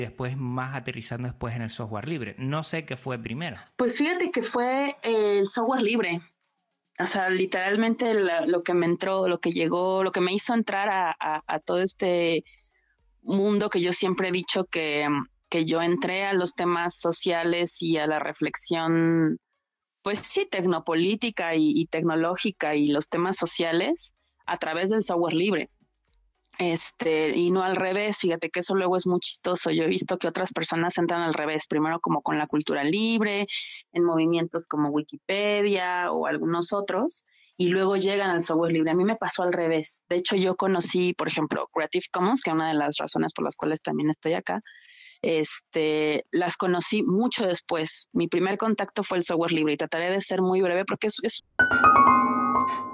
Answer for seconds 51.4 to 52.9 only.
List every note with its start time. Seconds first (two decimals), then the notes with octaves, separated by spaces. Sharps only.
51.59 F#6
51.71 F6
51.84 D#6
51.96 C#6
52.07 C6
52.55 C6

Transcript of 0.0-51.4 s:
después más aterrizando después en el software libre. No sé qué fue primero. Pues fíjate que fue el software libre. O sea, literalmente lo que me entró, lo que llegó, lo que me hizo entrar a, todo este mundo que yo siempre he dicho que, que yo entré a los temas sociales y a la reflexión pues sí, tecnopolítica y, tecnológica y los temas sociales a través del software libre. Este, y no al revés, fíjate que eso luego es muy chistoso. Yo he visto que otras personas entran al revés, primero como con la cultura libre, en movimientos como Wikipedia o algunos otros, y luego llegan al software libre. A mí me pasó al revés. De hecho, yo conocí, por ejemplo, Creative Commons, que es una de las razones por las cuales también estoy acá, este, las conocí mucho después. Mi primer contacto fue el software libre y trataré de ser muy breve porque es,